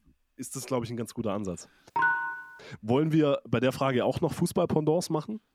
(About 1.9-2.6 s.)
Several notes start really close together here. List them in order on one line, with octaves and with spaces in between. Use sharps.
A#5 C6 F#6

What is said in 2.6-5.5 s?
Wollen wir bei der Frage auch noch Fußball-Pendants machen?